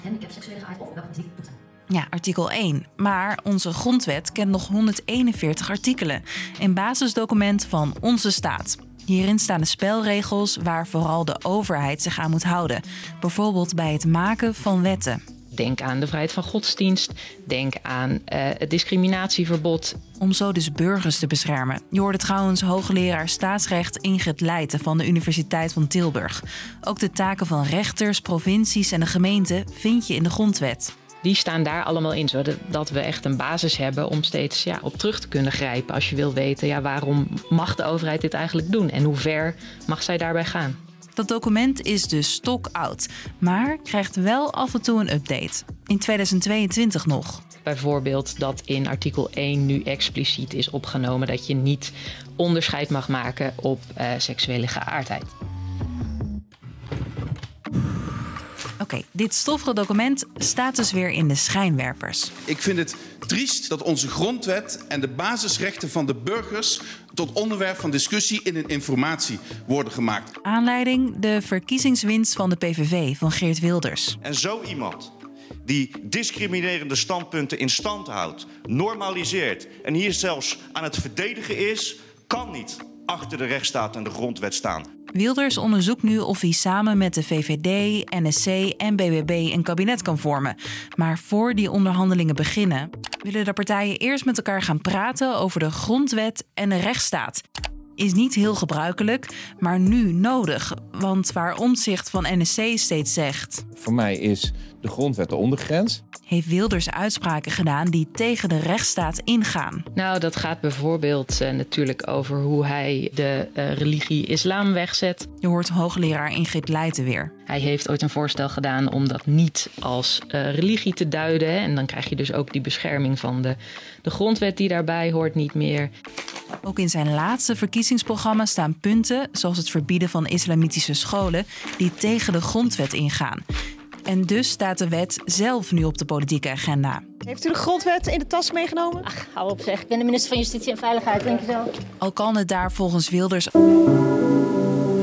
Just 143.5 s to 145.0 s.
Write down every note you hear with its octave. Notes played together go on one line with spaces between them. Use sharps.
G3 E4
C#3
B3
G3
G3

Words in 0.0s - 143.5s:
handicap, seksuele geaard of welke. Ja, artikel 1. Maar onze grondwet kent nog 141 artikelen. Een basisdocument van onze staat. Hierin staan de spelregels waar vooral de overheid zich aan moet houden. Bijvoorbeeld bij het maken van wetten. Denk aan de vrijheid van godsdienst, denk aan eh, het discriminatieverbod. Om zo dus burgers te beschermen. Je hoorde trouwens hoogleraar staatsrecht Ingrid Leijten van de Universiteit van Tilburg. Ook de taken van rechters, provincies en de gemeente vind je in de grondwet. Die staan daar allemaal in, zodat we echt een basis hebben om steeds ja, op terug te kunnen grijpen. Als je wil weten, ja, waarom mag de overheid dit eigenlijk doen en hoe ver mag zij daarbij gaan. Dat document is dus stokoud, maar krijgt wel af en toe een update. In 2022 nog. Bijvoorbeeld dat in artikel 1 nu expliciet is opgenomen dat je niet onderscheid mag maken op uh, seksuele geaardheid. Dit stoffige document staat dus weer in de schijnwerpers. Ik vind het triest dat onze grondwet en de basisrechten van de burgers tot onderwerp van discussie in een informatie worden gemaakt. Aanleiding de verkiezingswinst van de PVV van Geert Wilders. En zo iemand die discriminerende standpunten in stand houdt, normaliseert en hier zelfs aan het verdedigen is, kan niet achter de rechtsstaat en de grondwet staan. Wilders onderzoekt nu of hij samen met de VVD, NSC en BBB een kabinet kan vormen. Maar voor die onderhandelingen beginnen, willen de partijen eerst met elkaar gaan praten over de grondwet en de rechtsstaat. Is niet heel gebruikelijk, maar nu nodig. Want waar omzicht van NSC steeds zegt. Voor mij is de grondwet de ondergrens heeft Wilders uitspraken gedaan die tegen de rechtsstaat ingaan. Nou, dat gaat bijvoorbeeld uh, natuurlijk over hoe hij de uh, religie islam wegzet. Je hoort hoogleraar Ingrid Leijten weer. Hij heeft ooit een voorstel gedaan om dat niet als uh, religie te duiden. En dan krijg je dus ook die bescherming van de, de grondwet die daarbij hoort niet meer. Ook in zijn laatste verkiezingsprogramma staan punten, zoals het verbieden van islamitische scholen, die tegen de grondwet ingaan. En dus staat de wet zelf nu op de politieke agenda. Heeft u de grondwet in de tas meegenomen? Ach, hou op zeg. Ik ben de minister van Justitie en Veiligheid, denk je zo. Al kan het daar volgens Wilders